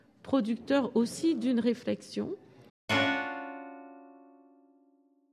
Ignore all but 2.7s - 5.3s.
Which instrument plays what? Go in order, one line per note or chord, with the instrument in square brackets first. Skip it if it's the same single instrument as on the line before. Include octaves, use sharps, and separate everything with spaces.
[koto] C#4 D4 F4 F#4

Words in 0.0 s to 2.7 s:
producteurs aussi d'une réflexion